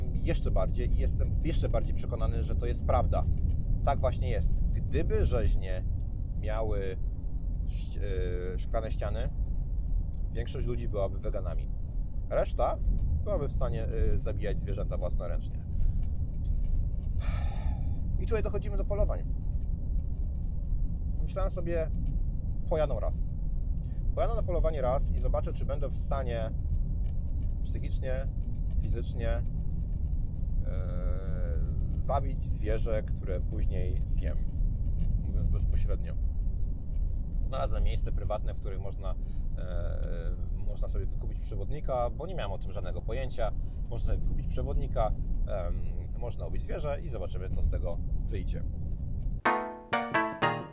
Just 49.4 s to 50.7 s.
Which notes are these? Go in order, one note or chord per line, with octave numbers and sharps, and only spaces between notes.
A3 B3 D#4 F4
A#3 D5 F#5
A3 E4
A#2 D#3 G#4 A#5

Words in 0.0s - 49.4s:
jeszcze bardziej i jestem jeszcze bardziej przekonany, że to jest prawda. Tak właśnie jest. Gdyby rzeźnie miały e, szklane ściany, większość ludzi byłaby weganami. Reszta byłaby w stanie zabijać zwierzęta własnoręcznie. I tutaj dochodzimy do polowań. Myślałem sobie, pojadą raz. Pojadę na polowanie raz i zobaczę, czy będę w stanie psychicznie, fizycznie yy, zabić zwierzę, które później zjem. Mówiąc bezpośrednio. Znalazłem miejsce prywatne, w którym można yy, można sobie wykupić przewodnika, bo nie miałem o tym żadnego pojęcia. Można sobie wykupić przewodnika, można ubić zwierzę i zobaczymy, co z tego wyjdzie.